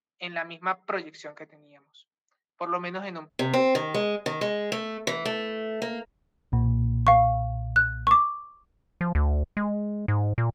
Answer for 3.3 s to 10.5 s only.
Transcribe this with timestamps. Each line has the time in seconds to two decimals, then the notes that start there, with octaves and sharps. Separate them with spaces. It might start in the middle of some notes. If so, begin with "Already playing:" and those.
3.39 C3
3.54 C4
3.75 D#3
3.94 G#3
4.26 D#3
4.41 G#3
4.72 A3
5.07 E3
5.25 A3
5.82 A#3
6.52 B1 A#2
7.07 F5 C#6
7.76 F#6
8.07 C#6 D6
9.01 F3
9.15 D2
9.57 G#3
10.08 G#2
10.38 A#2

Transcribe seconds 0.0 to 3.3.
en la misma proyección que teníamos por lo menos en un